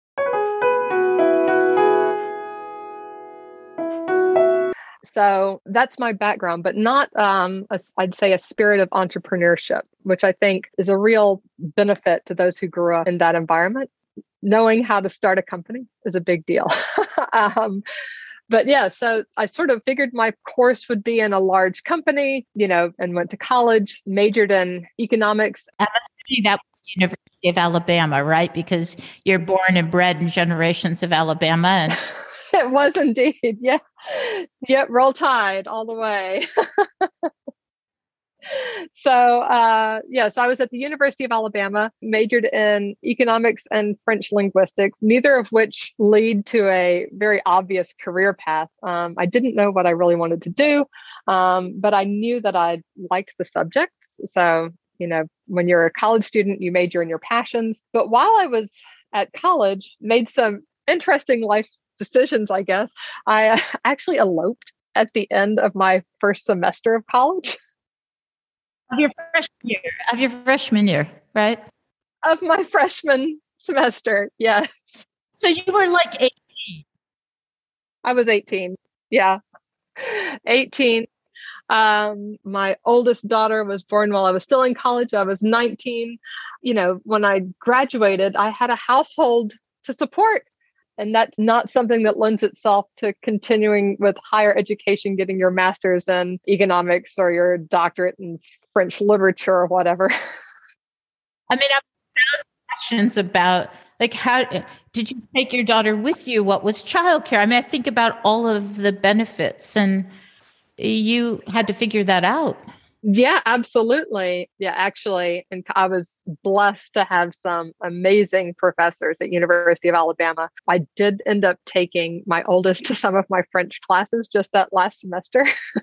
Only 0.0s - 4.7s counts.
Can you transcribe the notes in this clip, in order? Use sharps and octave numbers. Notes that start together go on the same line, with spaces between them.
C#5
B4
G#4
B4
F#4
E4
F#4
G#4
E4
F#4
E5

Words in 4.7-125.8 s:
So that's my background, but not, um, a, I'd say, a spirit of entrepreneurship, which I think is a real benefit to those who grew up in that environment. Knowing how to start a company is a big deal. um, but yeah, so I sort of figured my course would be in a large company, you know, and went to college, majored in economics. Assuming that was University of Alabama, right? Because you're born and bred in generations of Alabama. And- it was indeed. Yeah. Yep. Roll tide all the way. so uh, yes, I was at the University of Alabama, majored in economics and French linguistics, neither of which lead to a very obvious career path. Um, I didn't know what I really wanted to do, um, but I knew that I liked the subjects. So you know, when you're a college student, you major in your passions. But while I was at college, made some interesting life decisions. I guess I uh, actually eloped at the end of my first semester of college. Of your freshman year. Of your freshman year, right? Of my freshman semester, yes. So you were like 18. I was 18. Yeah. 18. Um, my oldest daughter was born while I was still in college. I was 19. You know, when I graduated, I had a household to support. And that's not something that lends itself to continuing with higher education, getting your master's in economics or your doctorate in French literature or whatever. I mean, I've questions about like how did you take your daughter with you? What was childcare? I mean, I think about all of the benefits, and you had to figure that out. Yeah, absolutely. Yeah, actually, and I was blessed to have some amazing professors at University of Alabama. I did end up taking my oldest to some of my French classes just that last semester